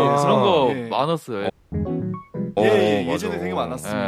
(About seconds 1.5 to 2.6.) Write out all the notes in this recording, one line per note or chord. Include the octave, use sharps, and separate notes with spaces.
E2 G2 D3 G#3
E3 B3 C#4 F#4 C#5
A2 D#3 F#3
C#6
C3 F3 G3 G#3 B4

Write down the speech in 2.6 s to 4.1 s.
예, 예, 맞아. 예전에 되게 많았습니다.